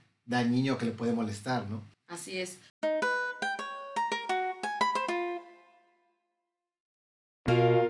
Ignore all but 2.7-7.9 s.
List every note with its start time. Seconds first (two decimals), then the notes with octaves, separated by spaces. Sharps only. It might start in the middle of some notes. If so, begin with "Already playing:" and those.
2.83 D#4
3.02 B4
3.42 G5
3.59 C#5
3.96 A#5
4.12 A#4
4.29 F#4
4.63 G#5
4.81 B5
4.95 C5
5.08 F4
7.48 B2 A#3 F4 A#4 F5